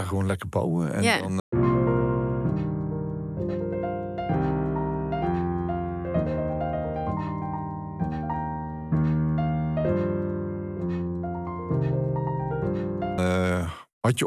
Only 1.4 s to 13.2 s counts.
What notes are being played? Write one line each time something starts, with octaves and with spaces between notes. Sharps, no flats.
C2 A#2 F3
C6
C5
A#4
C5
G2 D#3
A#4
G2 F3 C5
C5
A#4
C5
F5
F5
C2 C3 D#3 G5
A#5
F5
F2 F3 G5
F5
C5
D#2 D#3 D#5
C5
D#5
G5
F5
D#5
A#4
G5
G2 D#3 C6
A#5
C6
G5
A#5
D#2 D#3 G5
G5
F5
A#5
G5
D#2 D#3
F5
D#5
G2 F3 C5
F2 F3
F5
A#5
C6
A#4
C2 C3 D#3 A#4
C5
A#5
A#5
G5
A#4
G2 F3 C5
F5